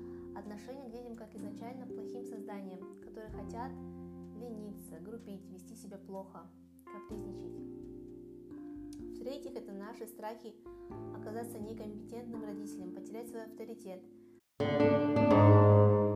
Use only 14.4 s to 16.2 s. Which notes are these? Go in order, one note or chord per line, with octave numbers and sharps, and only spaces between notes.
D3
D4
D4
G#2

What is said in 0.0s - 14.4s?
отношение к детям как изначально плохим созданием, которые хотят лениться, грубить, вести себя плохо, капризничать. В-третьих, это наши страхи оказаться некомпетентным родителем, потерять свой авторитет,